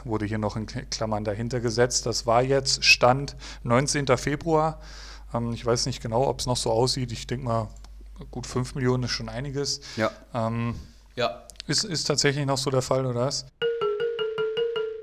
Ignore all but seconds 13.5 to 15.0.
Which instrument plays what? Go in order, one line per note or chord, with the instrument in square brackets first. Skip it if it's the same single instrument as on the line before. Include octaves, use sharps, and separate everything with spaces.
[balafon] A#4
G#4
A#4
A4
A4
A#4
A4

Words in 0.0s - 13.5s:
Wurde hier noch in Klammern dahinter gesetzt. Das war jetzt Stand 19. Februar. Ähm, ich weiß nicht genau, ob es noch so aussieht. Ich denke mal, gut 5 Millionen ist schon einiges. Ja. Ähm, ja. Ist, ist tatsächlich noch so der Fall, oder was?